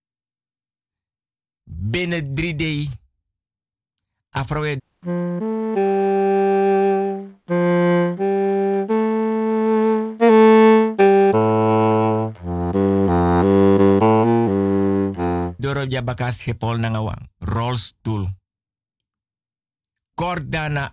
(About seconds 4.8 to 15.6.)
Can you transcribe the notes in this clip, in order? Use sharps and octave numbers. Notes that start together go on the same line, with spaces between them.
F3
A3
G3
F3
G3
A3
A#3
A3
G3
A2
F2
G2
F2
G2
G2
A2
A#2
G2
F2